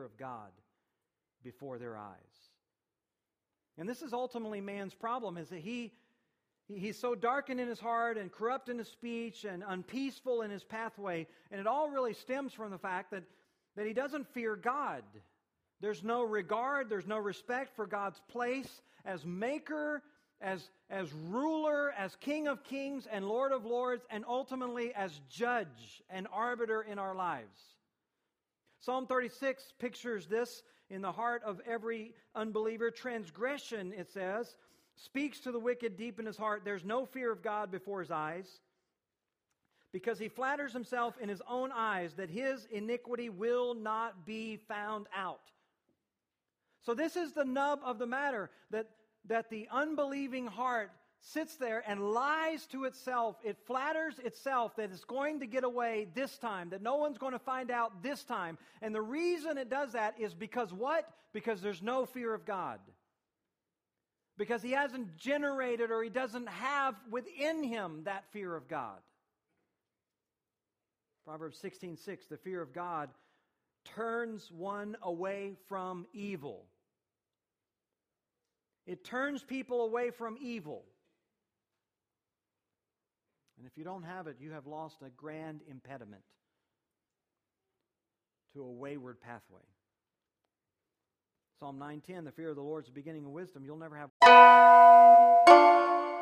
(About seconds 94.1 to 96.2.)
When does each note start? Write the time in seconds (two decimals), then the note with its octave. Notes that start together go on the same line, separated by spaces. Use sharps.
94.22 B3 F5 A5 B5
95.47 D4 F4 C#6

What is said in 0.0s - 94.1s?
of God before their eyes. And this is ultimately man's problem, is that he He's so darkened in his heart and corrupt in his speech and unpeaceful in his pathway. And it all really stems from the fact that, that he doesn't fear God. There's no regard, there's no respect for God's place as maker, as, as ruler, as king of kings and lord of lords, and ultimately as judge and arbiter in our lives. Psalm 36 pictures this in the heart of every unbeliever. Transgression, it says, speaks to the wicked deep in his heart. There's no fear of God before his eyes because he flatters himself in his own eyes that his iniquity will not be found out. So, this is the nub of the matter that, that the unbelieving heart sits there and lies to itself. It flatters itself that it's going to get away this time, that no one's going to find out this time. And the reason it does that is because what? Because there's no fear of God. because he hasn't generated or he doesn't have within him that fear of God. Proverbs 16 6, the fear of God turns one away from evil. It turns people away from evil. And if you don't have it, you have lost a grand impediment to a wayward pathway. Psalm 9:10, the fear of the Lord is the beginning of wisdom. You'll never have